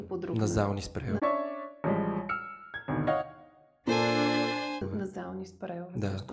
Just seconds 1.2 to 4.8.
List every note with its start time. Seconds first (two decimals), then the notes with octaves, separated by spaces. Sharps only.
1.22 C#4 D4 C#5 D5 E5 C#6
1.84 A1 F3 G3 G#3
2.29 E6 F6 C#7
2.74 G#6
2.88 G#1 D2 B2
3.07 C#5 D#5 F5 F#5
3.87 A#2 D4 A4 C5 G#5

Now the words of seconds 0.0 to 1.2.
по друг Назални спреове.